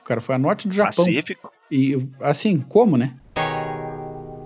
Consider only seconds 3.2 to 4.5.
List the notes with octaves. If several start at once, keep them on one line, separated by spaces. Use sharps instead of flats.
B2 D#3 G4 G#4 C#5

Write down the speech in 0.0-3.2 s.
cara, foi a norte do Japão. Pacífico? E assim, como, né?